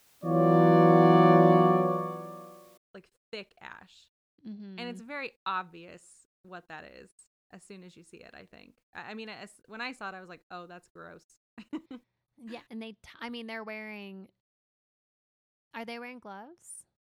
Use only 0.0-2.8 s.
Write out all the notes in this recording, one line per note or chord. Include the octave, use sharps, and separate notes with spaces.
E3 F#3 B3 F4 C#5 D5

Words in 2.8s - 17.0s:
like thick ash, Mm-hmm. and it's very obvious what that is as soon as you see it. I think. I, I mean, as, when I saw it, I was like, oh, that's gross. yeah, and they, t- I mean, they're wearing. Are they wearing gloves?